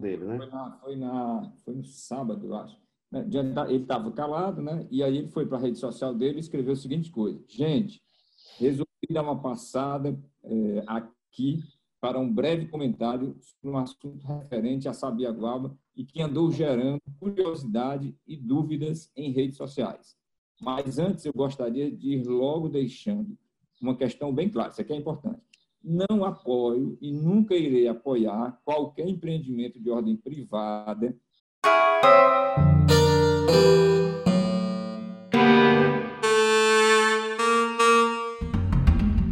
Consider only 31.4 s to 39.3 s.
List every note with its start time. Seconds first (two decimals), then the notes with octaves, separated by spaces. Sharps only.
31.64 E4 G#4 F#5 C#6 F6
32.03 C4 C#5 E5 D#6
32.57 F2 D3
32.89 D4 A#4 D5
33.48 E3 G3
34.26 A2 F#3
35.34 D2 B2 A#3 B3 G4
36.24 A3
37.39 A#3
37.79 A#3
38.41 E2
38.54 F#2
38.72 F1
38.87 E2
38.99 G#3
39.18 F#3